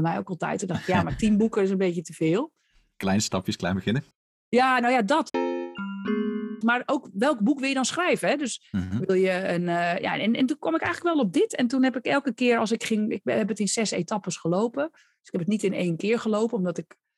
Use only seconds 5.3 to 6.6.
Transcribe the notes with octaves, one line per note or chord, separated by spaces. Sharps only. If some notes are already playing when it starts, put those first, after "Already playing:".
C4 F4 A4 C5 G#5 A#5
G3 F6 F7
G#3 A3 B3 G#4